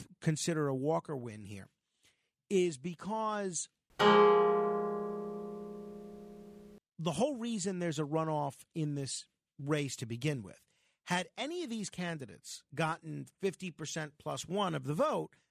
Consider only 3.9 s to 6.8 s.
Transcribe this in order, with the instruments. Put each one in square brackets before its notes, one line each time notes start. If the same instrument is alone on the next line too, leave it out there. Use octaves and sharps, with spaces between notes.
[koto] F3 G3 G#3 A#3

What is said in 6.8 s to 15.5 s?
the whole reason there's a runoff in this race to begin with. Had any of these candidates gotten 50% plus one of the vote,